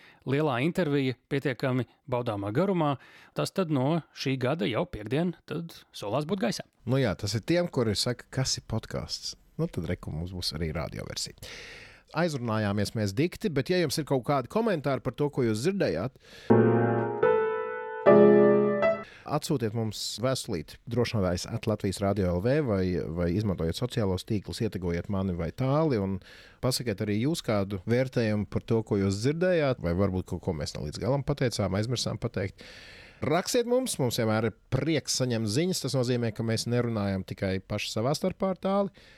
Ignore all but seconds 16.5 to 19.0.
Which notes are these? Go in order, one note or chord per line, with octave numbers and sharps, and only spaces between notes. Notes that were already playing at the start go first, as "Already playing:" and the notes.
Already playing: A#2 F#3 A3 C4 G#4 A#4
A4 B4
C3 F3 G#3 D5 E5
E5